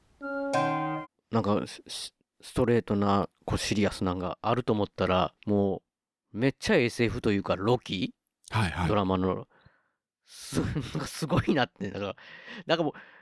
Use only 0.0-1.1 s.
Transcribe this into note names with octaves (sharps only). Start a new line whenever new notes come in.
C#4 F6
D#3 C#5 F#5 C6 G6